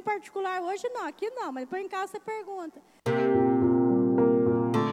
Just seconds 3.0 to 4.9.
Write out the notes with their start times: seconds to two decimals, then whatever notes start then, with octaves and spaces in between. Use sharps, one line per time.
3.06 C3 A#3
3.34 A#2
3.62 A#2
3.90 G3
4.18 A#3
4.46 A#2
4.74 D3 A3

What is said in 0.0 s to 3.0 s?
em particular, hoje não, aqui não, mas depois em casa você pergunta: